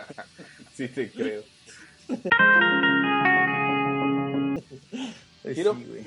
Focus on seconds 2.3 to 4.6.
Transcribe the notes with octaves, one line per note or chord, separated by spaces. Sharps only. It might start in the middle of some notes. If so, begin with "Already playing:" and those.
A#4
G#3 C5
F3
A#4
C#4
A#4
C#3
G#3 G#4
C#3 F#4
C#4
G#4
C#3
C#4
C#3
C#4
C#3
C#4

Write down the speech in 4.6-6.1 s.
Sí, güey.